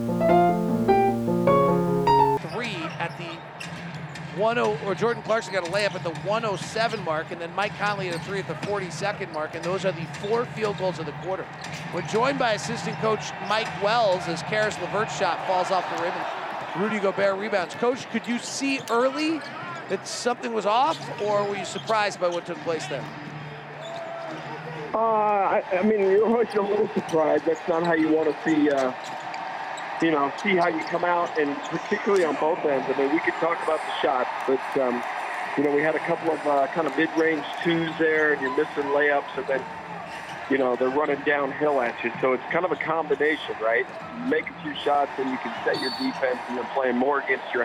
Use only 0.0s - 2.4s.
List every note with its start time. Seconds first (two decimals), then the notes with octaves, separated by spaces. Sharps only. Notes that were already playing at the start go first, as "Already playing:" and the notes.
Already playing: A#2
0.08 F3
0.21 E5
0.29 F3 F4 F5
0.49 A3
0.68 A#2
0.88 A#2 G4 G5
1.08 A#2
1.27 F3
1.47 C#3 C#5 C#6
1.68 F3
1.87 C#3
2.07 C#3 A#5
2.19 A5